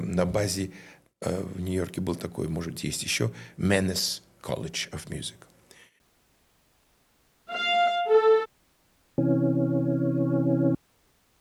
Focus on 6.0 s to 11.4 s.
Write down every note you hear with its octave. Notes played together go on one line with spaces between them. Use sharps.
F5
A4
C3 E3 C#4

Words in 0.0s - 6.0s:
на базе, э, в Нью-Йорке был такой, может, есть еще, Menace College of Music.